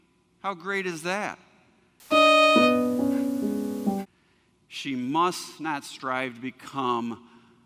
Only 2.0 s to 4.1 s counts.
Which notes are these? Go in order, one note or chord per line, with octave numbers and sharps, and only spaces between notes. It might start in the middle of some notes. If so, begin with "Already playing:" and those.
D4 D#5
B3
C#4
G#3
G3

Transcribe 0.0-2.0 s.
How great is that?